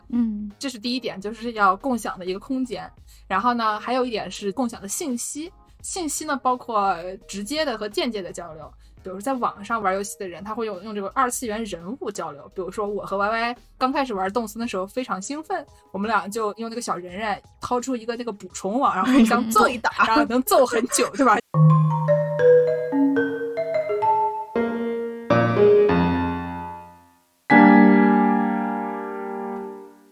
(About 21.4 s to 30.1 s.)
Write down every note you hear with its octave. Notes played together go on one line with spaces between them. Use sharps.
D#3
C6
A#5
D5
B4
D#5
C#4
A#4
E5
D#5
G#4
A5
A#3
A#2
G#3
F2
G3 A#3 D4 G#5 B6